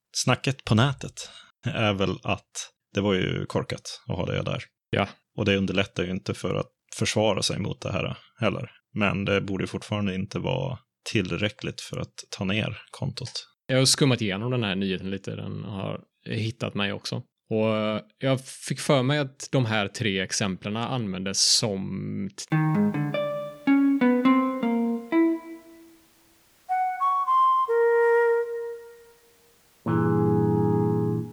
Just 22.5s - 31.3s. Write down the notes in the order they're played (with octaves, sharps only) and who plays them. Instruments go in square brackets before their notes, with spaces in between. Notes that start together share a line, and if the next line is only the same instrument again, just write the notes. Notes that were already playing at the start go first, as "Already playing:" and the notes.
[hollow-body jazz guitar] D#3
G#2
D3
D5
C#4
B3
C4
A#3
E4
[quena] F#5
C#6
C6
A#4
[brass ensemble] G2 G#4 [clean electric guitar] A#2 E3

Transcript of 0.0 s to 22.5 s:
snacket på nätet är väl att det var ju korkat att ha det där. Ja. Och det underlättar ju inte för att försvara sig mot det här heller. Men det borde fortfarande inte vara tillräckligt för att ta ner kontot. Jag har skummat igenom den här nyheten lite. Den har hittat mig också. Och jag fick för mig att de här tre exemplen användes som